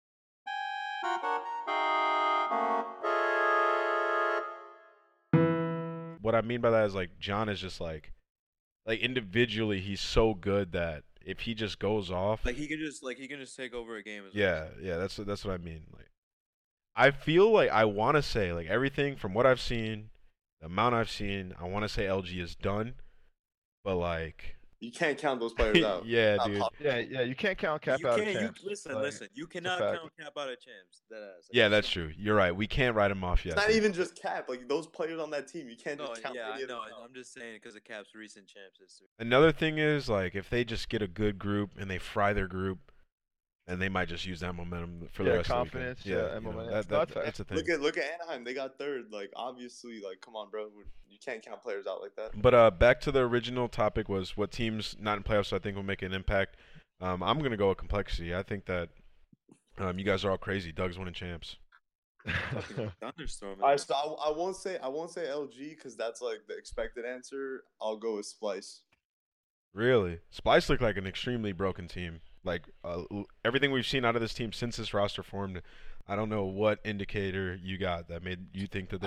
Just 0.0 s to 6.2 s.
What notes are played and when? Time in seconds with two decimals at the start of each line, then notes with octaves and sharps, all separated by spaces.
0.47 G5 G#5
1.03 F4 F#4 F#5 G5 A#5 F6
1.23 D4 A#4 C#5 F#5
1.45 A#5
1.67 D#4 F#4 G#4 E5 F5 G5
2.50 A3 A#3 C#4 F#4
3.01 F4 G#4 A4 C#5 D#5 E5
5.33 E3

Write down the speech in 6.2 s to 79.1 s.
what I mean by that is like John is just like, like individually he's so good that if he just goes off, Like he can just like he can just take over a game. As well. yeah, yeah, that's that's what I mean. Like, I feel like I want to say like everything from what I've seen, the amount I've seen, I want to say LG is done, but like, you can't count those players out. yeah, dude, possible. Yeah, yeah, you can't count Cap you out can't. of You champs. listen, like, listen. You cannot count Cap out of champs. That ass. Like, yeah, that's true. You're right. We can't write him off yet. It's not even just Cap. Like those players on that team, you can't No, just count yeah, any I of them know. out. I'm just saying because of Cap's recent champs history. Another thing is like if they just get a good group and they fry their group, and they might just use that momentum for the rest confidence, of the weekend. yeah, and you know, momentum. that, No, that, that's that's a thing. Look at look at Anaheim. They got third. Like obviously, like come on, bro. You can't count players out like that. But uh, back to the original topic was what teams not in playoffs I think will make an impact. Um, I'm gonna go with complexity. I think that um, you guys are all crazy. Doug's winning champs. Thunderstorm. All right, so I, I won't say I won't say LG because that's like the expected answer. I'll go with Splyce. Really, Splyce looked like an extremely broken team. Like uh, everything we've seen out of this team since this roster formed, I don't know what indicator you got that made you think that they.